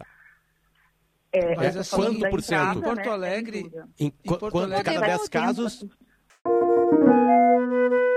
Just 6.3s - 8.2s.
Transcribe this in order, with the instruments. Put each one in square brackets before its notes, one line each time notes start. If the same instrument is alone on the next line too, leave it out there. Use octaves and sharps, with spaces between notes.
[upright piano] F4 [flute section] A#4
[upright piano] F4
[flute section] A#4
[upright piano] F4
[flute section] A#4
[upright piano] D#4
C#4
[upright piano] B3 [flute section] G#5
[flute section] F5
B4
B4
B4